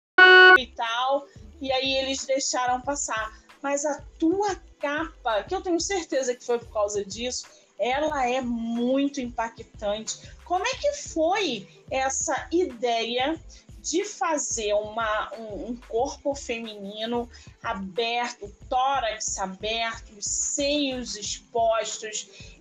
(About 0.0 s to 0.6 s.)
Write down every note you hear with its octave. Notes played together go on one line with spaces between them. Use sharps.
F#4